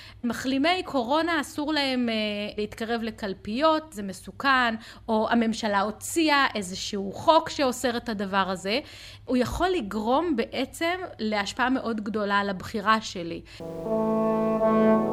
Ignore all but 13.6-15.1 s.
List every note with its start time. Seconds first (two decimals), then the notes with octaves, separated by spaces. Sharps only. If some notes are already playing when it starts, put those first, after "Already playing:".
Already playing: F#2 E3
13.85 A3
14.59 E2 B2 F#3 A3